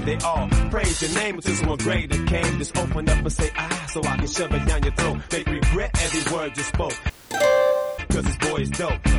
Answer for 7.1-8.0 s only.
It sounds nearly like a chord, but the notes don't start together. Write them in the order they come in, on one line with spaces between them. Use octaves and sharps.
A5 G5 E5 D5 C5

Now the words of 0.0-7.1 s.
They all praise your name until someone greater came. Just open up and say ah so I can shove it down your throat. They regret every word you spoke.